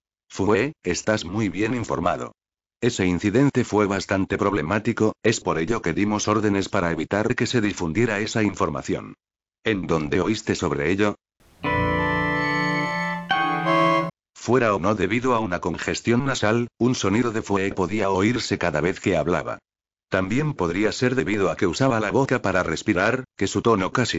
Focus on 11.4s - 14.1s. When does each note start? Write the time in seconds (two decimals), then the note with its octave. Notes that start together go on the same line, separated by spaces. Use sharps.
11.64 A#1 F2 D3 B4 D5 E5 C6
11.99 A5
12.36 F3 C#7
13.31 D3 E3 G#4 F#5 G5 C#6
13.65 E4 C#5 C6